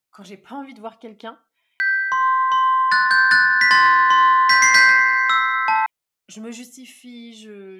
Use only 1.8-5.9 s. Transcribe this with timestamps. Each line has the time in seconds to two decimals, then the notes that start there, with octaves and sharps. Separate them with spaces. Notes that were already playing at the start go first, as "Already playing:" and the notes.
Already playing: G6 B6
2.12 C6
2.52 C6
2.92 F#6 A6
3.11 G6
3.31 F#6 A6
3.61 B6
3.71 C6 A6
4.10 C6
4.49 G6 B6
4.62 C7
4.74 G6 B6
4.89 G6
5.30 E6
5.68 A5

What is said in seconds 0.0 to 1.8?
Quand j'ai pas envie de voir quelqu'un,